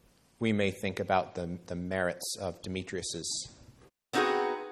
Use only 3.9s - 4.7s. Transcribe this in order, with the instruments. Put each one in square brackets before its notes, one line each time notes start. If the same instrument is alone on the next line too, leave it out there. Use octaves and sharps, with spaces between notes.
[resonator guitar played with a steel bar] B3 C4 D#4 E4 F#4 G#4